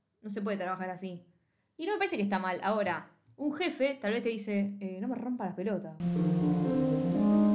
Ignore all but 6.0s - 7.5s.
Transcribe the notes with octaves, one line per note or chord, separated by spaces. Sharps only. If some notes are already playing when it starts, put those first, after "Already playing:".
Already playing: F3
D#3
D3
D3 C4
D#3
D#3
F3
G#3 D4
D#4